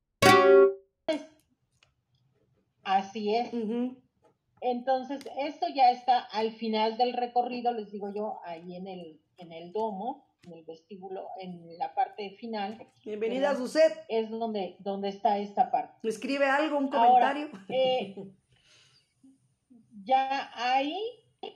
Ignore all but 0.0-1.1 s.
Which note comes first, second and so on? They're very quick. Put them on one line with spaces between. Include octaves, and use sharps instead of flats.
C#4 F#4 G4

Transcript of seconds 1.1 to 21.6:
Entonces, así es. Entonces, esto ya está al final del recorrido, les digo yo, ahí en el, en el domo en el vestíbulo, en la parte final. Bienvenida, Suset. Es donde, donde está esta parte. ¿Escribe algo, un comentario? Eh, ya ahí